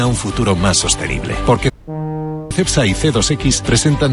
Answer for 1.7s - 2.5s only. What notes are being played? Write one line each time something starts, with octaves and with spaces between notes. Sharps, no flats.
D#3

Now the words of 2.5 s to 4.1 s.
CEPSA y C2X presentan